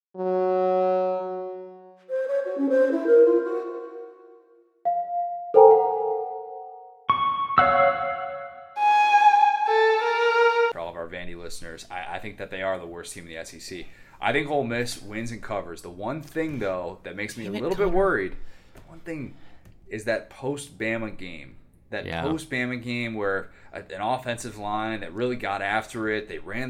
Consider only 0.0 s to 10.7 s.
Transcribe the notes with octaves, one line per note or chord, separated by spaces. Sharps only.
F#3
C5
C#5
F#4
C#4
C5
E4
A#4
F4
F#4
F5
A4 A#4 C5 G5 G#5 A#5
F#5
C#6
C#5 F5 F#5 E6
G#5
A4
A#4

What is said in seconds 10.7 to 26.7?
for all of our Vandy listeners. I, I think that they are the worst team in the SEC. I think Ole Miss wins and covers. The one thing, though, that makes me Damn a it, little bit worried, the one thing is that post Bama game. That Yeah. post Bama game where a, an offensive line that really got after it, they ran